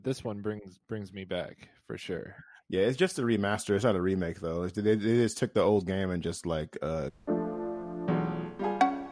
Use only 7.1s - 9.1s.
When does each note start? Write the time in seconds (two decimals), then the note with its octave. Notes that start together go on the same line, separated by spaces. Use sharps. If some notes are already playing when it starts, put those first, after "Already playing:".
7.27 F3 A3 D4
8.08 B1 E2
8.59 G3 F4 G#4
8.81 C#4 F#5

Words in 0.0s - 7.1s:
this one brings brings me back for sure. Yeah, it's just a remaster. It's not a remake though. It's- They, they just took the old game and just like uh,